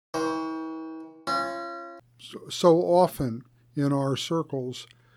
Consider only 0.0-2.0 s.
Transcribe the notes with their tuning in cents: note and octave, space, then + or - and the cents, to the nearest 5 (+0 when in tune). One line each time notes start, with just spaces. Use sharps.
E3 -45 C5 +5
C#4 -25 F4 -35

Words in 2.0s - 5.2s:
so often in our circles,